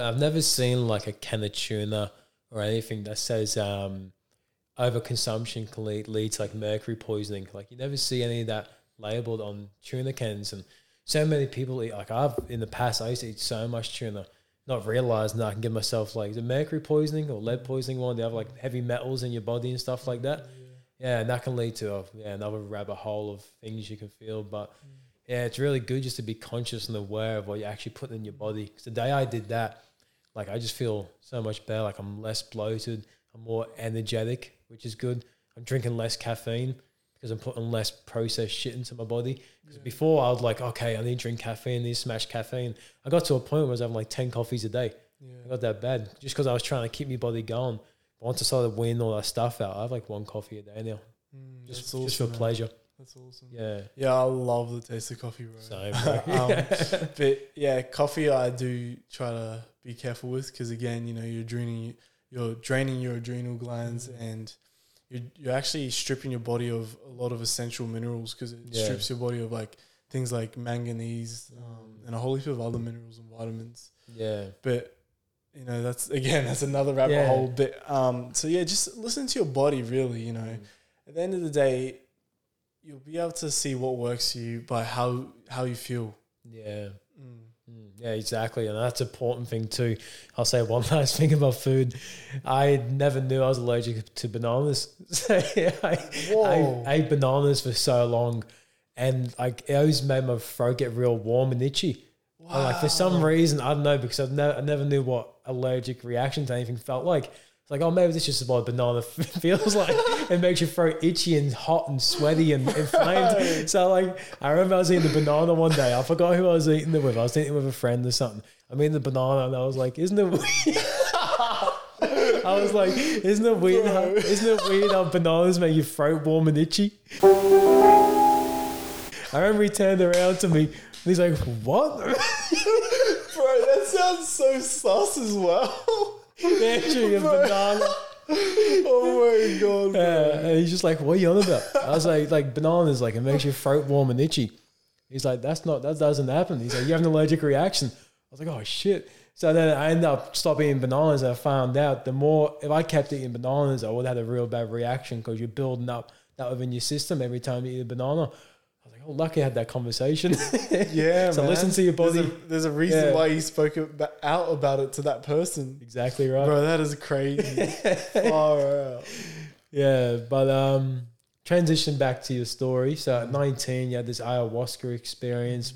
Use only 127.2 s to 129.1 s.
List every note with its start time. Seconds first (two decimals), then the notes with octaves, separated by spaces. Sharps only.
127.23 G3 G4
127.51 G4
127.66 C4 E4
127.81 G#4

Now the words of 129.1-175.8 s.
I remember he turned around to me and he's like, what? Bro, that sounds so sus as well. Actually a banana. oh my god. Uh, and he's just like, "What are you on about?" I was like, "Like bananas, like it makes your throat warm and itchy." He's like, "That's not that doesn't happen." He's like, "You have an allergic reaction." I was like, "Oh shit!" So then I ended up stopping eating bananas. I found out the more if I kept eating bananas, I would have had a real bad reaction because you're building up that within your system every time you eat a banana. I was like, "Oh, lucky I had that conversation." Yeah, So man. listen to your body. There's a, there's a reason Yeah. why you spoke out about it to that person. exactly right. Bro, that is crazy. Far out. Yeah, but um, transition back to your story. So at 19, you had this ayahuasca experience.